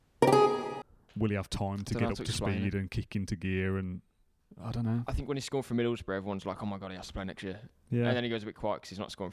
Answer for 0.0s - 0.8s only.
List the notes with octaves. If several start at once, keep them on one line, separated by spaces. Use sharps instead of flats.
A#4
G4
G#4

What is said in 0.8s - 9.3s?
Will he have time to get up to to speed it. and kick into gear? And I don't know. I think when he's scoring for Middlesbrough, everyone's like, "Oh my god, he has to play next year." Yeah, And then he goes a bit quiet because he's not scoring